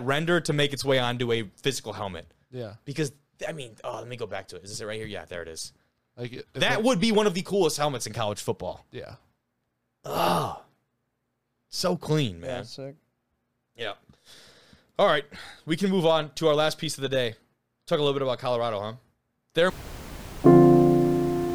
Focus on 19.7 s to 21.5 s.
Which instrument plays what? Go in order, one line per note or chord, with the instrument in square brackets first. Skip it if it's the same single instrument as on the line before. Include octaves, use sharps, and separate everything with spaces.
[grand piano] D3 F3 C4 F4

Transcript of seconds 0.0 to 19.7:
render to make its way onto a physical helmet Yeah. because I mean, oh, let me go back to it. Is this it right here? Yeah, there it is. Like That it- would be one of the coolest helmets in college football. Yeah. Oh. So clean, man. That's sick. Yeah. All right. We can move on to our last piece of the day. Talk a little bit about Colorado, huh? They're